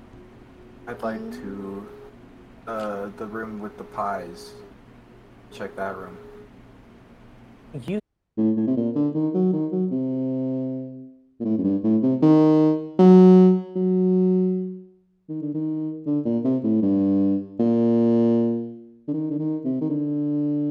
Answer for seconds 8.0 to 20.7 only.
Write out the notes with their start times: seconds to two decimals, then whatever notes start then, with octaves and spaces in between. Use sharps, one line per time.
8.38 A2
8.57 A2
8.67 C3
8.77 A#2
8.96 D3
9.15 D#3
9.34 F#3
9.53 D#3
9.72 F#3
9.91 C3
11.40 A#2
11.45 A2
11.58 F#2
11.64 G2
11.84 A2
12.03 C3
12.22 D#3
12.99 F#3
13.76 F#3
15.29 D#3
15.42 D3
15.54 D#3
16.06 D3
16.25 A#2
16.45 C3
16.64 A2
16.83 G2
17.60 A#2
19.08 D3
19.14 D#3
19.31 D3
19.39 D#3
19.65 C3
19.81 D#3
19.90 D3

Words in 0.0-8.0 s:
I'd like to, uh, the room with the pies. Check that room. you